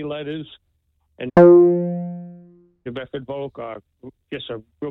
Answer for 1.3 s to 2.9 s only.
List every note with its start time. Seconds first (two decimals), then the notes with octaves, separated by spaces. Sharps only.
1.37 F3